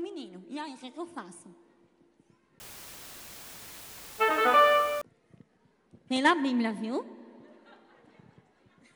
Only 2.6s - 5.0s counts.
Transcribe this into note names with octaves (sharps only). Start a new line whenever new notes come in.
A4
D#4
A4
B3
D5